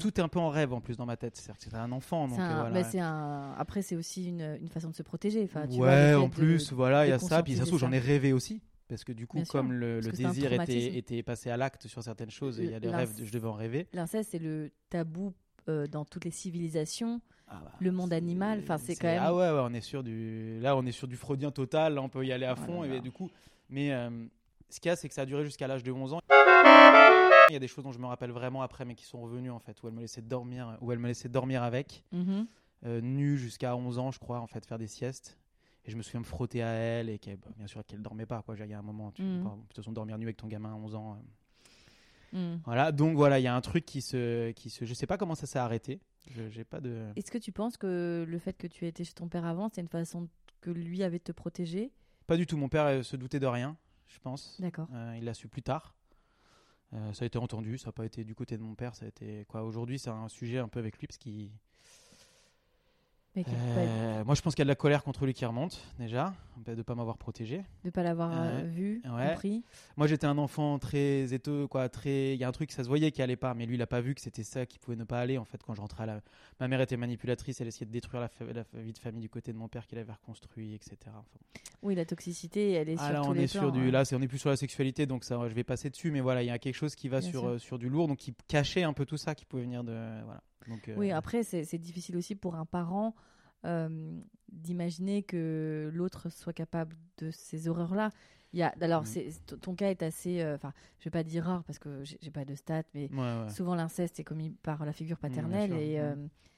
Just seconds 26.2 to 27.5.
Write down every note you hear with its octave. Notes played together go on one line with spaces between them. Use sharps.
G#4 C#5 F5 F#5
F#4 C5 F5
C#4 D#4 D5 E5 C6 C#6
A4 E5 F5 D6
F#4
C#5 D#5 E5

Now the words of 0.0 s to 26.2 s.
que tout est un peu en rêve en plus dans ma tête. C'est-à-dire que c'était un enfant, donc C'est un- euh, voilà. bah, c'est un- Après, c'est aussi une, une façon de se protéger. Enfin, tu ouais, en de- plus, voilà, il y a ça. Puis ça se trouve, j'en ai rêvé aussi. Parce que du coup, Bien sûr, comme le, c'est désir était, passé à l'acte sur certaines choses, il y a des rêves, je devais en rêver. L'inceste, c'est le tabou euh, dans toutes les civilisations. Ah bah, Le monde animal, enfin, c'est quand même- Ah ouais, ouais, on est sur du. Là, on est sur du freudien total. Là, on peut y aller à fond. et là. du coup, mais euh, ce qu'il y a, c'est que ça a duré jusqu'à l'âge de 11 ans.